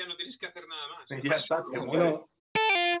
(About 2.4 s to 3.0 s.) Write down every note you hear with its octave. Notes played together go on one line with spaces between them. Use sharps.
A4
G4
F4